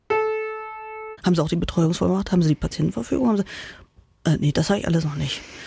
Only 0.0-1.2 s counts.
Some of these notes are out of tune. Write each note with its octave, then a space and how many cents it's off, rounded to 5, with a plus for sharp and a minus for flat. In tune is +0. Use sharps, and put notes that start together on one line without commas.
A4 -20